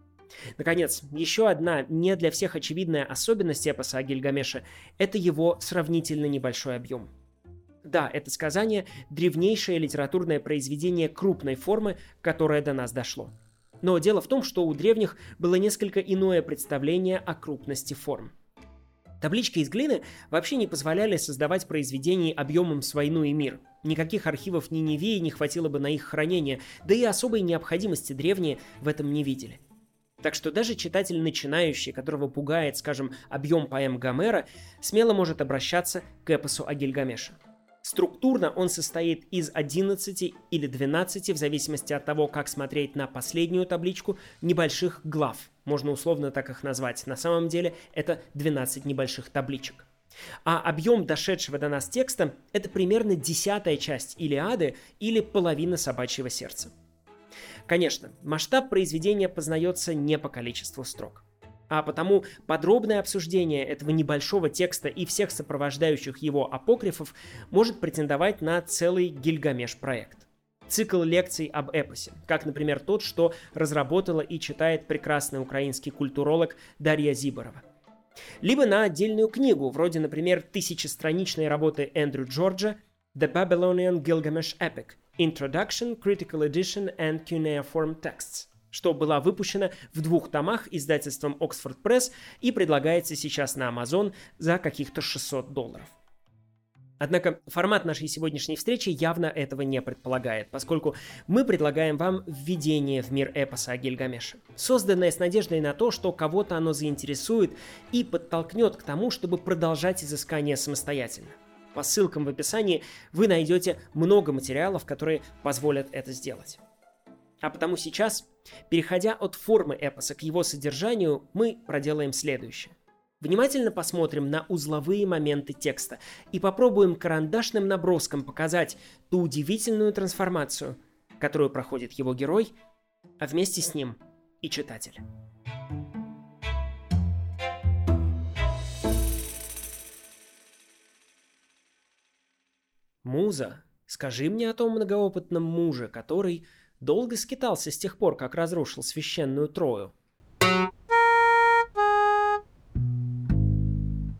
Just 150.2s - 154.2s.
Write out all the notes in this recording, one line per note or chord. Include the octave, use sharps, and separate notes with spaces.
F#3
A#4
G#4
B2
G#1